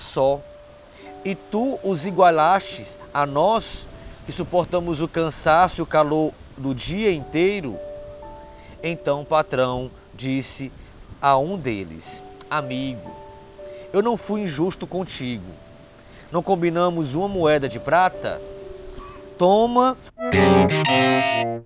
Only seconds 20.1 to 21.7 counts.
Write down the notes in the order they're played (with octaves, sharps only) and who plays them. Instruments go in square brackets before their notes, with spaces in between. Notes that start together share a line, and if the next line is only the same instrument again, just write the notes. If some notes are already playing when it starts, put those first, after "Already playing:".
[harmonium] B3 E5
[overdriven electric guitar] F#2 [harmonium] C3 G3 G#4 [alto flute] G4
[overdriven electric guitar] D#3 [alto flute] G4
[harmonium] C3 C4 [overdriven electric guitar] E5 A#5 [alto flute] F5
[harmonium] A#2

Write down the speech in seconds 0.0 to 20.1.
só, e tu os igualastes a nós, que suportamos o cansaço e o calor do dia inteiro? Então o patrão disse a um deles: Amigo, eu não fui injusto contigo. Não combinamos uma moeda de prata? Toma